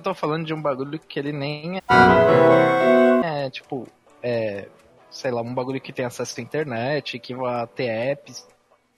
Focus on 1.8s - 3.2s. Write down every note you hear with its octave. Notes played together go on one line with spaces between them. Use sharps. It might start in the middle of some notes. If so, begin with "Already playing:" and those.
A#1 F#2 B2 F#5 B5 F6
G#4 B4 E5 C6
C3 E3 A#3 B4 C#5 E5
C5 F#5 C#6
B3 F#4 E5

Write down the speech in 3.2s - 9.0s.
é, tipo, é. Sei lá, um bagulho que tem acesso à internet, que vai ter apps